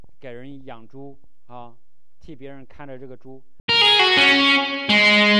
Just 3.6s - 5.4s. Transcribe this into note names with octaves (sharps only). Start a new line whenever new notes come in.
A#4
G#4
F#4
C#4
G#3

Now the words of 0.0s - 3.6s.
给人养猪啊，替别人看着这个猪。